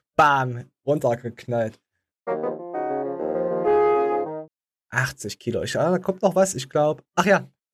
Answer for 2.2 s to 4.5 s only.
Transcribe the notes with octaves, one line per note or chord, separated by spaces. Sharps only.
D#2 F#3 A#3
F3 G#3 B3
F3
C#3 D#4 F#4
C#3
F3
D#2
F3
D#2
D#2 F4 G#4
D#2
C#3
G#2
D#3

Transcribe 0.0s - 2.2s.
Bam, runtergeknallt.